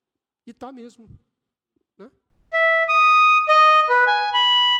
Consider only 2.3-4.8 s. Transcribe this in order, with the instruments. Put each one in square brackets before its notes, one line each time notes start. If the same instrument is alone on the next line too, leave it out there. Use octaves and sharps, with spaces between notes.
[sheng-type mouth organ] E5
D#6
D#5
B4
G#5
B5